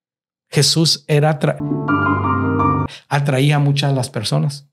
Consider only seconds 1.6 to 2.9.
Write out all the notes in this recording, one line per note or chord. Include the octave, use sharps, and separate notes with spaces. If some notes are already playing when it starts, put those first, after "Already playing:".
Already playing: D3 A3
A3
G2 D6 F6
F6
G2 C6 D#6
C3 A#5 D6
D#3
D2 A#5 D6